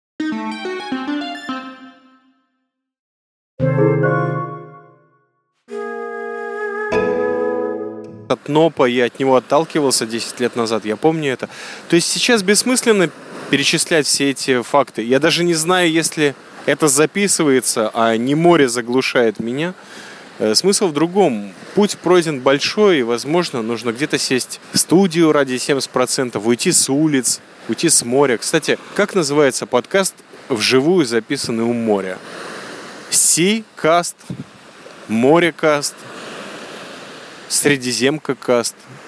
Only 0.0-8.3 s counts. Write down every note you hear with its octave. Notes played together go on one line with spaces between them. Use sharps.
D#4
A3
G5
F#4
G#5
C4
D4
F5
A6
C4
C3 D#3 C4 A4 C5 C#5
E4 G#4
F4 C5 D5 C#6
A#3 G#4
A2 B3 E4 A4 G#5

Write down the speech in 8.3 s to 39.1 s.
от НОПа, я от него отталкивался 10 лет назад, я помню это. То есть сейчас бессмысленно перечислять все эти факты. Я даже не знаю, если это записывается, а не море заглушает меня. Э, смысл в другом. Путь пройден большой, и, возможно, нужно где-то сесть в студию ради 70%, уйти с улиц, уйти с моря. Кстати, как называется подкаст вживую записанный у моря? Си-каст, море-каст, Средиземка-каст.